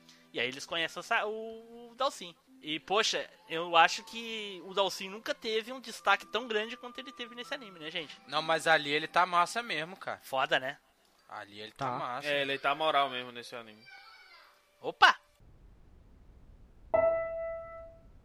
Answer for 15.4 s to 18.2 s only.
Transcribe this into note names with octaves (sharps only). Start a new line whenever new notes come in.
E5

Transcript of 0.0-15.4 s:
E aí eles conhecem o, o, o Dalsin. E, poxa, eu acho que o Dalsin nunca teve um destaque tão grande quanto ele teve nesse anime, né, gente? Não, mas ali ele tá massa mesmo, cara. Foda, né? Ali ele tá, Tá. massa. É, ele tá moral mesmo nesse anime. Opa!